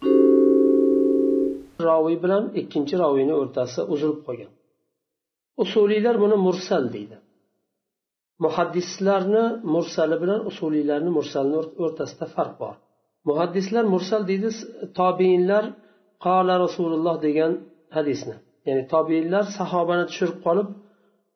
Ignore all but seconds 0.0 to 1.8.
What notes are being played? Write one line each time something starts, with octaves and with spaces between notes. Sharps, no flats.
C#4 D#4 F#4 G4 A4 C5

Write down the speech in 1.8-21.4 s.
roviy bilan ikkinchi roviyni o'rtasi uzilib qolgan. Usuliylar buni mursal deydi. Muhaddislarni mursali bilan usuliylarni mursalini o'rtasida farq bor. Muhaddislar mursal deydi tobeinlar qola rasululloh degan hadisni. Ya'ni tobeinlar sahobani tushirib qolib